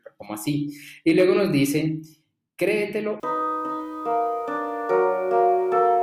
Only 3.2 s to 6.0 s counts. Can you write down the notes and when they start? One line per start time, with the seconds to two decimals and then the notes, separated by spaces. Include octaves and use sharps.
3.23 D#4 B4
3.65 D#4
4.05 A#3
4.47 D4
4.89 F#3 A#4
5.31 A#3
5.72 A#3 A4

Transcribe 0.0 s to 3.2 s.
¿cómo así? Y luego nos dice, créetelo